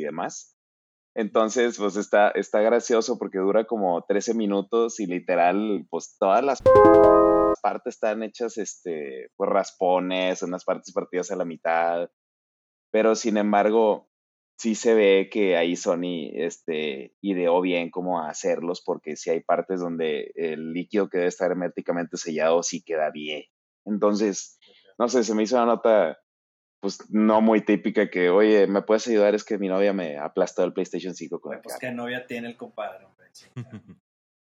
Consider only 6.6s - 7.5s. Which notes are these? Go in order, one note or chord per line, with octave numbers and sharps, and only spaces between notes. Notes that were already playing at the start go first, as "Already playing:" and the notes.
C5
G#4
E4
G#4
D#5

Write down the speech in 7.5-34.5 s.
partes están hechas, este, por pues, raspones, unas partes partidas a la mitad. Pero sin embargo, sí se ve que ahí Sony, este, ideó bien cómo hacerlos porque si hay partes donde el líquido que debe estar herméticamente sellado sí queda bien. Entonces, no sé, se me hizo una nota pues no muy típica que, oye, ¿me puedes ayudar? Es que mi novia me aplastó el PlayStation 5 con Pues que novia tiene el compadre,